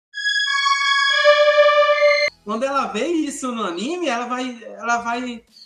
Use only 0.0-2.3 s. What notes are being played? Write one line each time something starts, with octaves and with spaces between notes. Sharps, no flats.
G#6
C#6
G#6
D5
D5
C7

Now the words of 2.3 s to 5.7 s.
quando ela vê isso no anime, ela vai, ela vai,